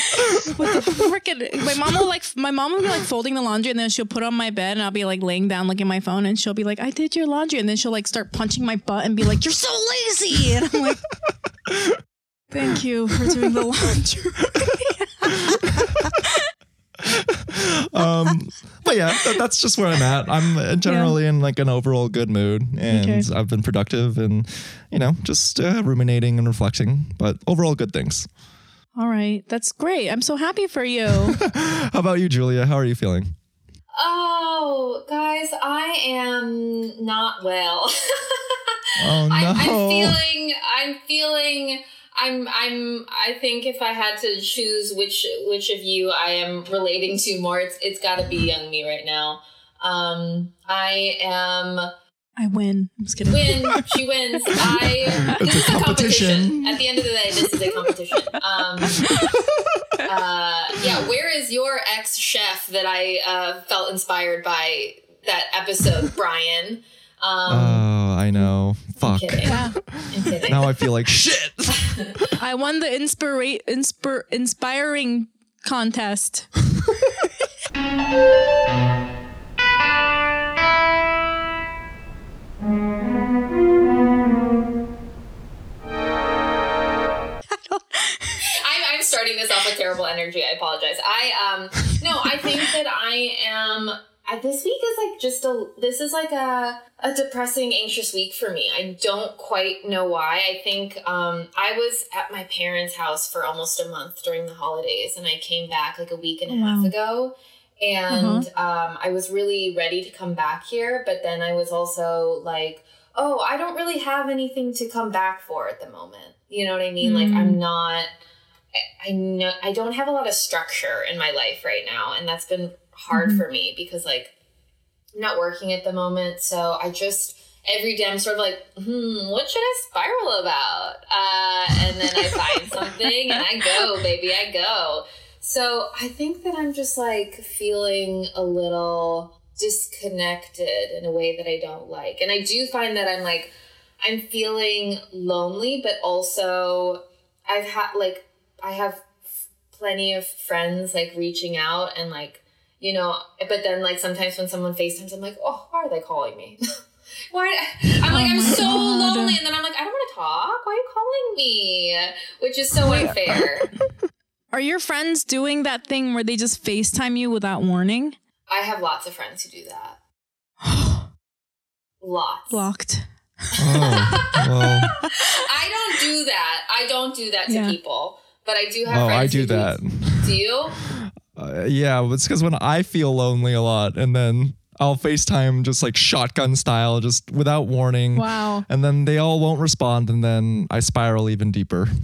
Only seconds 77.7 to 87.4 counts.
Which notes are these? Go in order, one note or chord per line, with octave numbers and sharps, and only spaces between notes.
C#4
A5
C5
D5
A5
B2
B4
D4
E4
G#3
B3
F4
B3
A#3
A#3 C#4 D#4 A4 D#5 G5